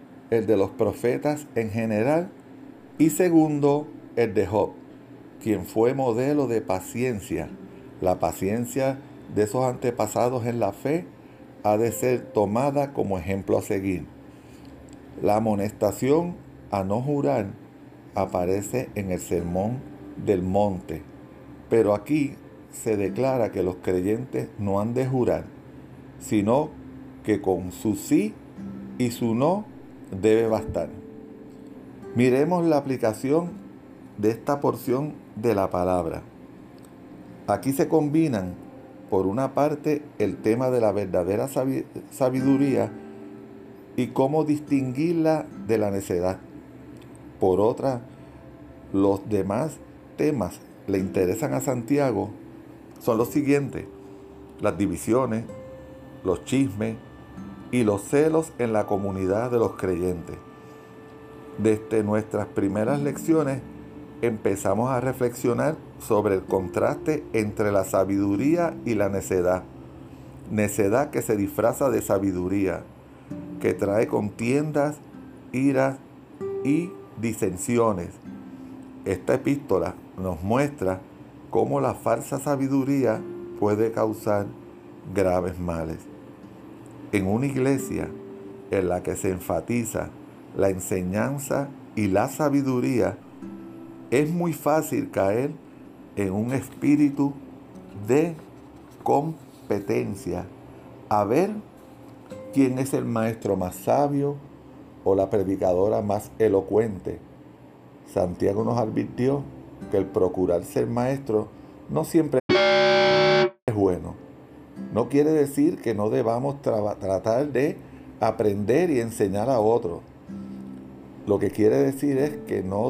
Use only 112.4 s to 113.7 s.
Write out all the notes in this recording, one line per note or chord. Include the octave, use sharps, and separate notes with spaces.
F#4 D5